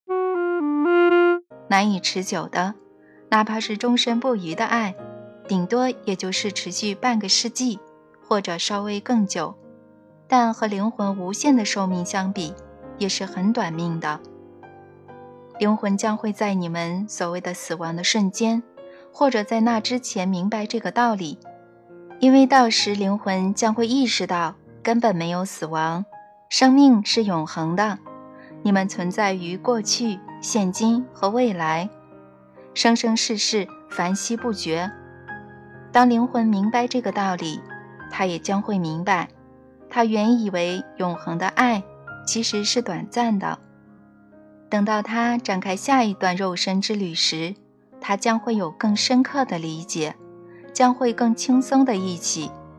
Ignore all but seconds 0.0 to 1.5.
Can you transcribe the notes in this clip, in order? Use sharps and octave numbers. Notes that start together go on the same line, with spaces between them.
F#4
F4
D4
F4
F4